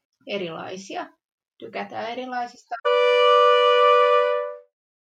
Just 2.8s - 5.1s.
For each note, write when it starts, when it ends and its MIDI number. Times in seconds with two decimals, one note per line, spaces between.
2.85 4.58 71
2.85 4.58 74